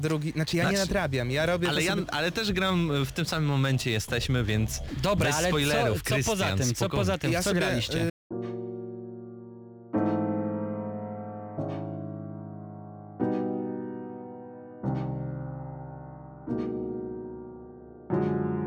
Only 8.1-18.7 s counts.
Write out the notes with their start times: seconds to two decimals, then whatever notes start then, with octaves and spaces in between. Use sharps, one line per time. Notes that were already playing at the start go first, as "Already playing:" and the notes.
8.30 A#2 F#3 A#3
9.93 G#2 E3 A3 C4 D#4
11.57 G#2 D#3 G#3 C#4 E4
13.20 B2 G3 B3 D#4
14.83 C2 C3 D#3
16.47 C#2 B2 F#3 A#3 D#4
18.10 F#2 D3 F3 G#3